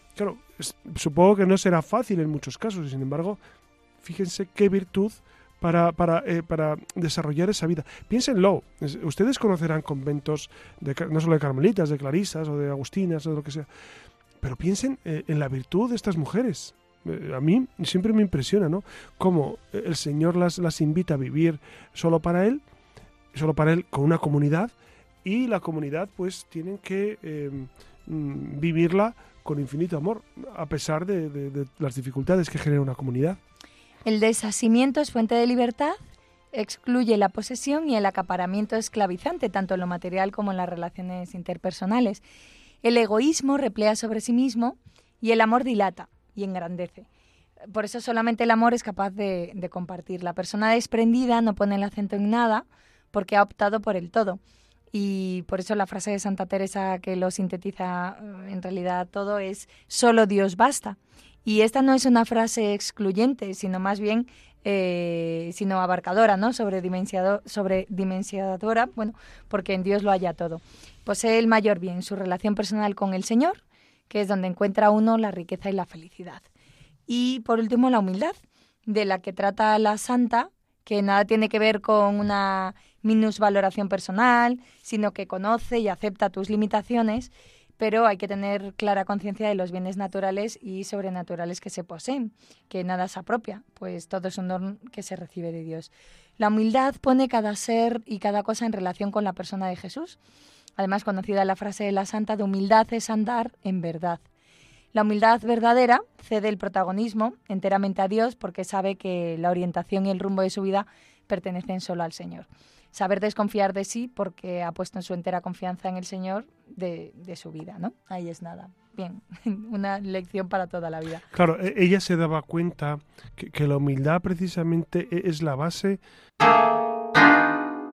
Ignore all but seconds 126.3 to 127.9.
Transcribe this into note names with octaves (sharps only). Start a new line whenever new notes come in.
A3 A#3 G#4 A4
B3 D4 D#4 F4 F#4 G#4